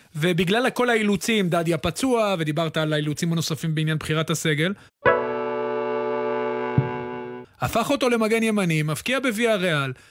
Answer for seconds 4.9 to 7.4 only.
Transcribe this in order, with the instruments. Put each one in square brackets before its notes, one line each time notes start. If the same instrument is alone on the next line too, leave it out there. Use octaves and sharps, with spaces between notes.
[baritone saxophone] B2 [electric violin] A4 D5 [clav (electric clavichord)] B4 C#5 E5